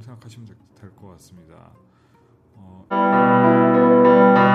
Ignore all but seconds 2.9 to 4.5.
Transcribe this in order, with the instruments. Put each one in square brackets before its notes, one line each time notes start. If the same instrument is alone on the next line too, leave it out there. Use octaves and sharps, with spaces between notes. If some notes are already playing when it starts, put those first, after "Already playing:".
Already playing: [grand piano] G3 B3 E4
B2
E4
B3
G3
B2